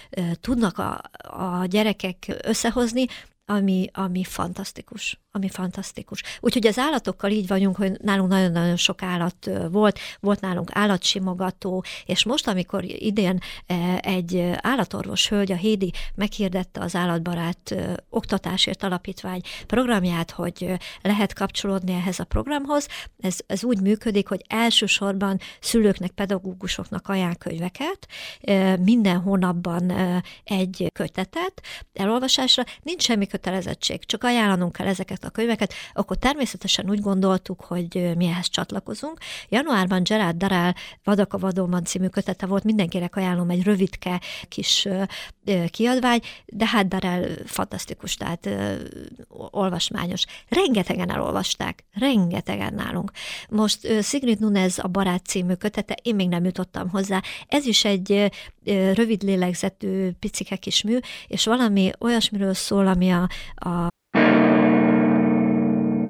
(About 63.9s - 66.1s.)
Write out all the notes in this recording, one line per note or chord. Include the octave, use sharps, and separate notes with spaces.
G2 C#3 A3 A#3 D#4